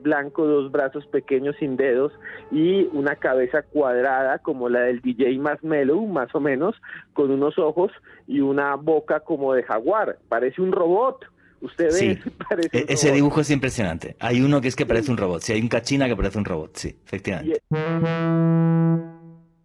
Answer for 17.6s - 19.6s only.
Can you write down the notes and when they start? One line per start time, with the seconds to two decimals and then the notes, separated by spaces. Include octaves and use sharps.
17.71 D#3
17.86 E3
18.02 E3